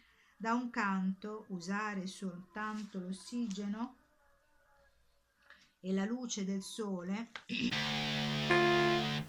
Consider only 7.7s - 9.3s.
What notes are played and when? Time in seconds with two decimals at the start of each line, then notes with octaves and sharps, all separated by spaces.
7.72 D2
8.50 F4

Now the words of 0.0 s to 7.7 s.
Da un canto, usare soltanto l'ossigeno e la luce del sole